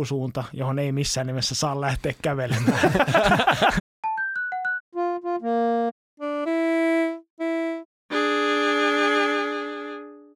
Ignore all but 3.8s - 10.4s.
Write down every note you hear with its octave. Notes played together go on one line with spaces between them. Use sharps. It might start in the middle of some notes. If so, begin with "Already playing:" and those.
A5
G6
F#6
F#5
F#6
F4
F4
A#3
D4
E4
E4
D4 G#4